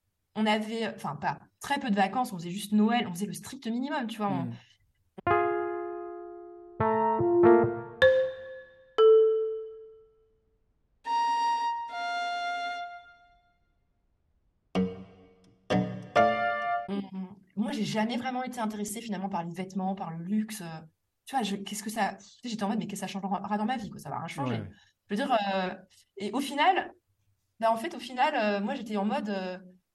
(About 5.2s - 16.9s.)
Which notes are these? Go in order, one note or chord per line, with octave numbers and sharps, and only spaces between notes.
F4 G#4
A3 A#5
F4
A3 A#3
C5
A4
A#5
F5
F#2
B2 D3 F#3
A2 A3 D5 F5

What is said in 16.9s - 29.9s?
Moi, j'ai jamais vraiment été intéressée finalement par les vêtements, par le luxe. Euh tu vois, qu'est-ce que ça, j'étais en mode, mais qu'est-ce que ça changera dans ma vie, quoi, ça va rien changer. Je veux dire, euh, et au final, bah, en fait, au final, euh, moi, j'étais en mode, euh,